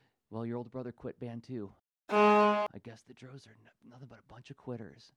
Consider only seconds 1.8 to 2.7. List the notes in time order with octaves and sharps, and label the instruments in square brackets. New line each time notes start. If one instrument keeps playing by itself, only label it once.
[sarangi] G#3